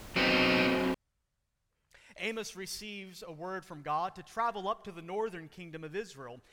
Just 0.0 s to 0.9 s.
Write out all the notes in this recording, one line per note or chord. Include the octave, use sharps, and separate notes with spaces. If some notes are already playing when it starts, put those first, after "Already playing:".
F#3 B3 C4 D#4